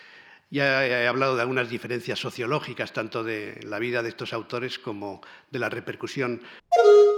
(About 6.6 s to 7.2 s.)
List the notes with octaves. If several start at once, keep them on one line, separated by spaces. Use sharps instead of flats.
F5
A#4
G#4